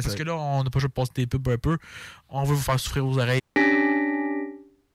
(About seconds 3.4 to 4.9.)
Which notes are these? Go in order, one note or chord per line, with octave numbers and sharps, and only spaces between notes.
C#4 D4 G4 A#6 B6 D7